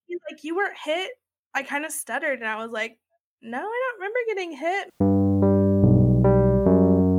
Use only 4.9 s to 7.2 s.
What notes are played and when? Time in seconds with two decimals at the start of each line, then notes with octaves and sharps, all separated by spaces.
5.00 G2
5.42 G3
5.83 B1
6.24 G3
6.66 F#2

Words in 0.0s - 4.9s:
He's like, You weren't hit I kind of stuttered and I was like, no, I don't remember getting hit.